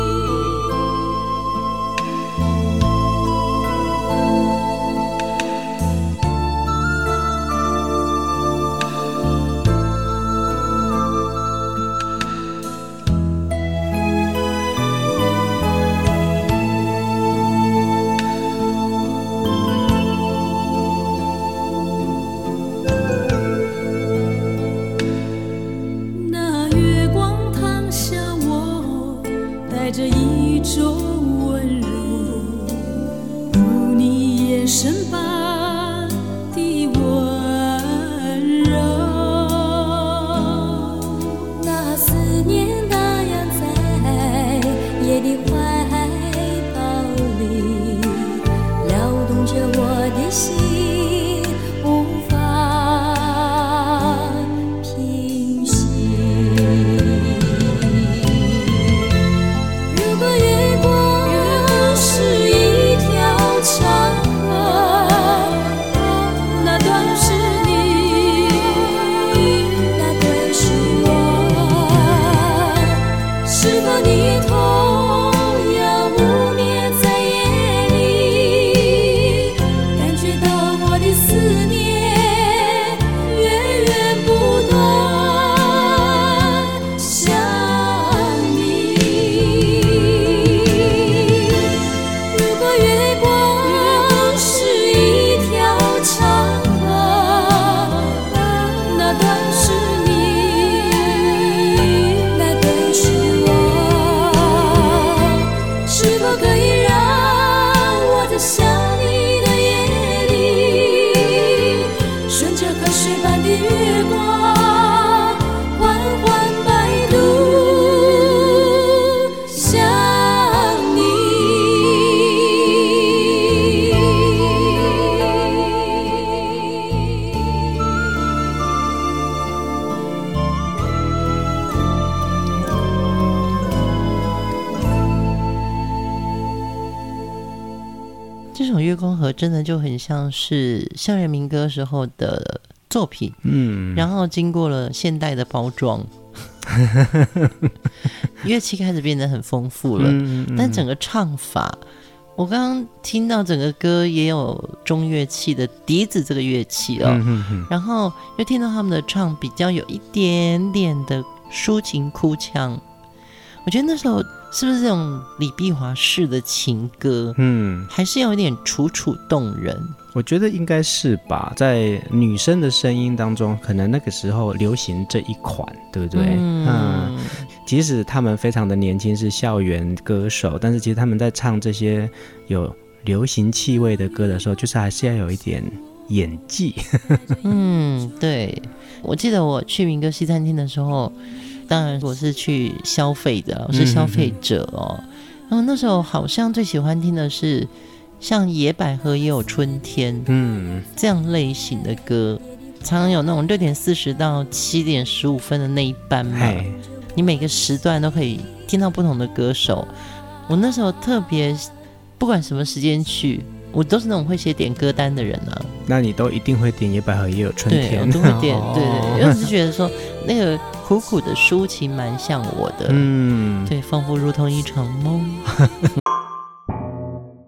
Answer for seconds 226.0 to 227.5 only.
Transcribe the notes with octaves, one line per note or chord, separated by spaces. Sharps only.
C6 D6
F2 B2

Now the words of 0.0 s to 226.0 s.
你同。真的就很像是校园民歌时候的作品，嗯，然后经过了现代的包装，乐器开始变得很丰富了，嗯嗯、但整个唱法，我刚刚听到整个歌也有中乐器的笛子这个乐器哦，嗯嗯、然后又听到他们的唱比较有一点点的抒情哭腔，我觉得那时候。是不是这种李碧华式的情歌？嗯，还是有一点楚楚动人。我觉得应该是吧，在女生的声音当中，可能那个时候流行这一款，对不对？嗯，嗯，即使他们非常的年轻，是校园歌手，但是其实他们在唱这些有流行气味的歌的时候，就是还是要有一点演技。嗯，对。我记得我去民歌西餐厅的时候。当然，我是去消费的，我是消费者哦。嗯、然后那时候好像最喜欢听的是像《野百合也有春天》嗯这样类型的歌，常常有那种六点四十到七点十五分的那一班嘛。你每个时段都可以听到不同的歌手。我那时候特别不管什么时间去，我都是那种会写点歌单的人啊。那你都一定会点《野百合也有春天》？对，我都会点。对对，我只是觉得说那个。苦苦的抒情蛮像我的，嗯，对，仿佛如同一场梦。